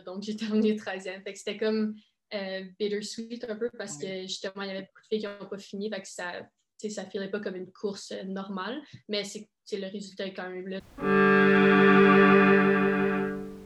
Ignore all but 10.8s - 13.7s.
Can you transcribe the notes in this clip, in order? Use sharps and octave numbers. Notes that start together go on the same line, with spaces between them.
D3 G3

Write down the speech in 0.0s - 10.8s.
Donc, j'ai terminé 13e. Fait que c'était comme euh, bittersweet un peu parce que justement, il y avait beaucoup de filles qui n'ont pas fini. Fait que ça ça ne filait pas comme une course euh, normale. Mais c'est le résultat est quand même là.